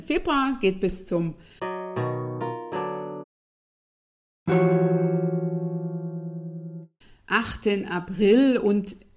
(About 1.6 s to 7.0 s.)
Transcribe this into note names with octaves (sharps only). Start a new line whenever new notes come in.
F#3 D5 D#5
B2 D#3 F#4
F4 A#4
D3 F#3 B3 D4
E3 F3 F#4 G4 C#5